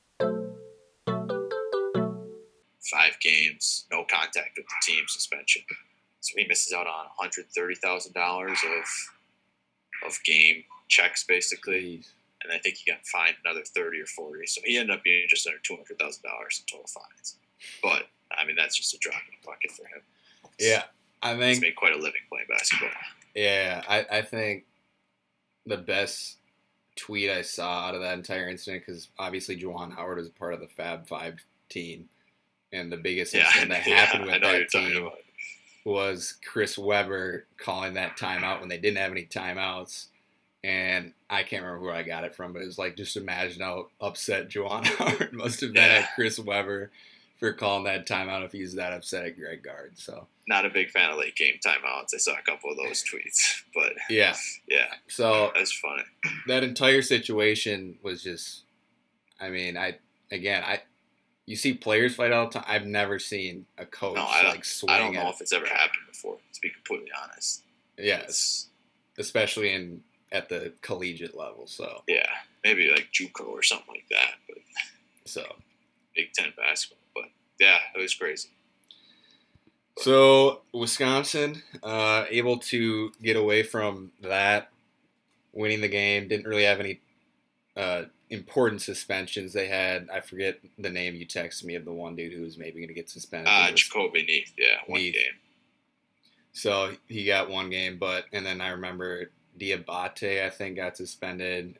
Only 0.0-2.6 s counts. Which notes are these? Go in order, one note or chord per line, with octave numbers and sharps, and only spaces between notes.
B2 F#3 A3 A4 C5
B2 F#3 A3 F#4 A4
G4 B4
A4 C5
G4 B4
B2 F#3 A3 F#4 A4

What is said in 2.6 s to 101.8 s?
five games, no contact with the team, suspension. So he misses out on one hundred thirty thousand dollars of of game checks basically, Jeez. and I think he got fined another thirty or forty. So he ended up being just under two hundred thousand dollars in total fines. But I mean, that's just a drop in the bucket for him. Yeah, I mean he's think made quite a living playing basketball. Yeah, I, I think the best tweet I saw out of that entire incident, because obviously Juwan Howard was part of the Fab Five team, and the biggest Yeah, incident that yeah, happened with know what you're that team was Chris Webber calling that timeout when they didn't have any timeouts. And I can't remember where I got it from, but it was like just imagine how upset Juwan Howard must have been Yeah. at Chris Webber for calling that timeout if he's that upset at Greg Gard. So Not a big fan of late game timeouts. I saw a couple of those tweets, but yeah, yeah, so that's funny. that entire situation was just I mean, I again I you see players fight all the time. I've never seen a coach No, I like swing I don't know if it's ever happened before. To be completely honest, yes, It's- especially in at the collegiate level. So yeah, maybe like JUCO or something like that, but so Big Ten basketball. Yeah, it was crazy. so Wisconsin uh, able to get away from that, winning the game. Didn't really have any uh, important suspensions. They had I forget the name you texted me of the one dude who was maybe going to get suspended. Uh, Jahcobi Neath, yeah, one Neath. game. So he got one game, but and then I remember Diabate I think got suspended,